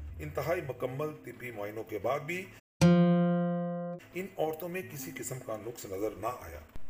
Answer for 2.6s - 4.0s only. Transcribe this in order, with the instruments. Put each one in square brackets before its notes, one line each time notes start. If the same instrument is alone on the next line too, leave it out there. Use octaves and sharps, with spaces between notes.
[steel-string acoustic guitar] F3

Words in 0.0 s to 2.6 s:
انتہائی مکمل طبی معائنوں کے بعد بھی